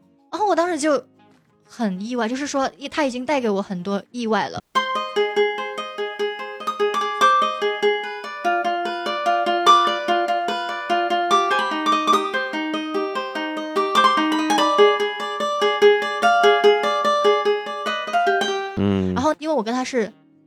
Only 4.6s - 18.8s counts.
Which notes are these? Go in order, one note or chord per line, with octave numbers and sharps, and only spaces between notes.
C5 C6
D#5
G#4
G#4
C5
D#5
G#4
G#4
C5
D#5
D#6
G#4
D6
G#4
C5 D6
D#5
G#4
G#4
B4
D5
F4
F4
B4
D5
F4
F4
B4 D6
D5
F4
F4
B4
D5
F4
F4
G4 D6
C5 G#5
B5
D#4
D6
D#5
D6
G4 D#6
C5
D#4
D#5
G4
C5
D#4
D#5
G4 D6
C5 D6
C6
D#4
B5
D#5
G#5
D5 B5
G#4
G#4
D5
D5
G#4
G#4
D5
D5 F5
G#4
G#4
D5
D5
G#4
G#4
D5
B4 D#5
D#5
F5
G4
G5
G4